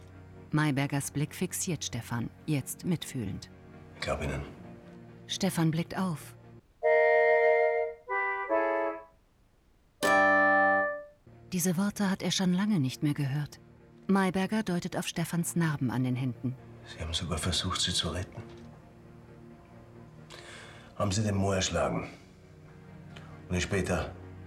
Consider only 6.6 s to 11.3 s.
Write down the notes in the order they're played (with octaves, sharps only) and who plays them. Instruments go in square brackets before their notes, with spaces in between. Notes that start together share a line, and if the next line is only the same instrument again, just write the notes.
[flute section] A#4 D#5 F5
G4 B4
E4 G#4 A4 C#5
[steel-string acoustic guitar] G2 E5 G5 [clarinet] D5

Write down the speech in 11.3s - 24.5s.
Diese Worte hat er schon lange nicht mehr gehört. Mayberger deutet auf Stefans Narben an den Händen. Sie haben sogar versucht, sie zu retten. Haben Sie den Moor erschlagen. Und später